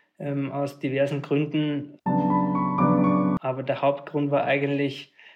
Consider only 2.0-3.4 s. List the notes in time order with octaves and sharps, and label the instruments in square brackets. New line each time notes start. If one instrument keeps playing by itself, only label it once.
[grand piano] C#3 F#3 B3 D4 A5
B5
C#6
C#3 F#3 B3 D4 D6
C#6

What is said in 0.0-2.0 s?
ähm, aus diversen Gründen.